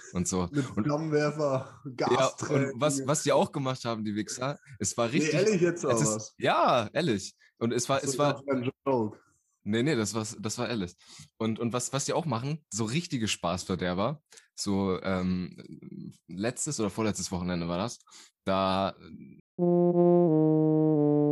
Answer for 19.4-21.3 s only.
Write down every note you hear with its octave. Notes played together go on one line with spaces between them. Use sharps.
F3
F3
D#3
D3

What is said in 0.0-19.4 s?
und so. Mit Flammenwerfer, Gas. Ja, und was, was die auch gemacht haben, die Wichser, es war richtig. Nee, ehrlich jetzt auch was? Ja, ehrlich. Und es war, es war. Nee, nee, das war, das war ehrlich. Und, und was, was die auch machen, so richtige Spaßverderber, so ähm, letztes oder vorletztes Wochenende war das, da